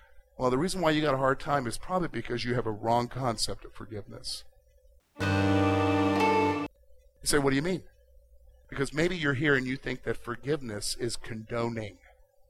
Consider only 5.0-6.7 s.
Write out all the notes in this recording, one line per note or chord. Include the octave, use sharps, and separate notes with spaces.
G2 D#3 D4 B4 C5 D#5
F4 A4